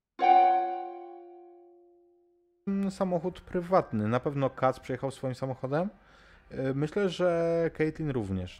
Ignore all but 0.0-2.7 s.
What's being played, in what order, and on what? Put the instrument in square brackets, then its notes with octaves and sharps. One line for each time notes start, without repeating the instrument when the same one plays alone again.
[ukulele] F4 C#5 F#5 G5